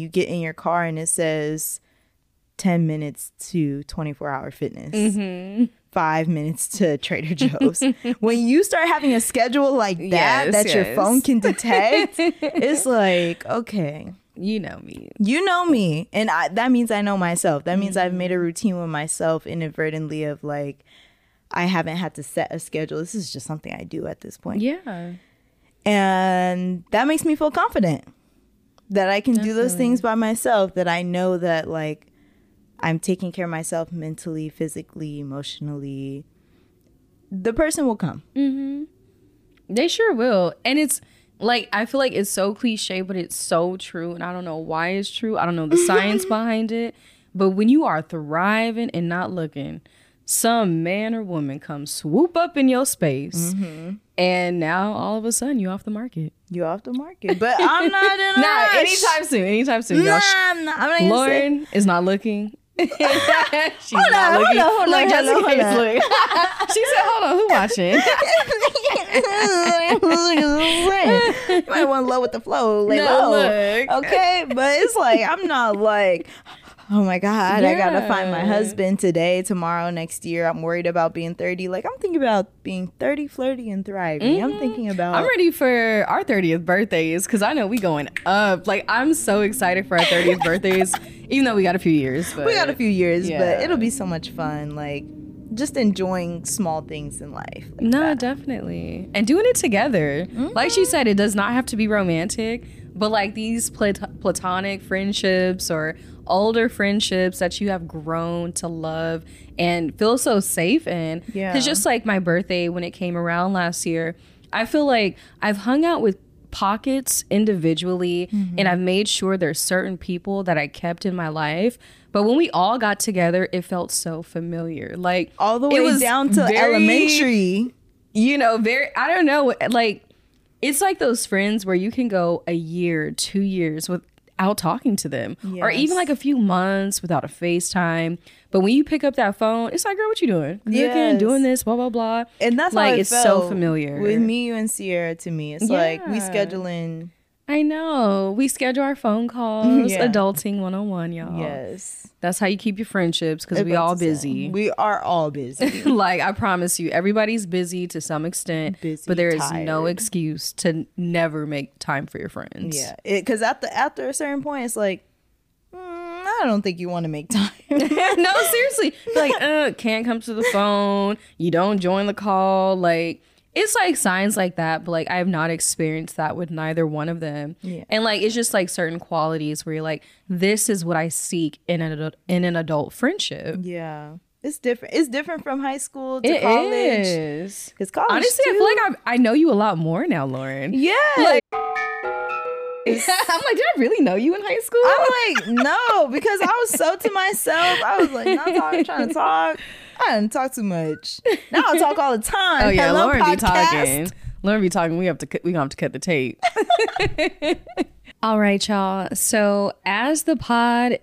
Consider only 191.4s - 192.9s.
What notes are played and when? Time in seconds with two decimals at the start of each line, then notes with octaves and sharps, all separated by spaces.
191.52 A4 F#5 G5 C6 D#6
191.75 D#6 A6 A#6 C#7 D7
192.03 F#4 B4 D#5 G#5 F6
192.29 E6 D#7 E7
192.45 B4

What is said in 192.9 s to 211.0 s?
Like, I'm like, did I really know you in high school? I'm like, no, because I was so to myself. I was like, not talking, trying to talk. I didn't talk too much. Now I talk all the time. oh yeah, Hello, Lauren be podcast. Lauren be talking. We have to. We gonna have to cut the tape. All right, y'all. So, as the pod